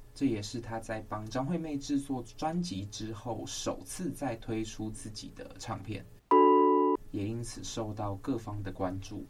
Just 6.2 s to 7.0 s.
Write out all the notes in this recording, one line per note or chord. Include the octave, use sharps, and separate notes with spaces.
D4 F#4 A4 B5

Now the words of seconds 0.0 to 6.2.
这也是他在帮张惠妹制作专辑之后首次再推出自己的唱片，